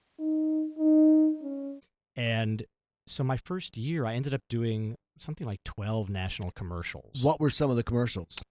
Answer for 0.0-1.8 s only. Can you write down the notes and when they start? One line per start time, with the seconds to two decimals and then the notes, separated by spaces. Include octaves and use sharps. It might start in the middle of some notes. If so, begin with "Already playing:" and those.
0.19 D#4
0.78 D#4
1.42 C#4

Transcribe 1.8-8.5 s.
and so my first year i ended up doing something like 12 national commercials What were some of the commercials?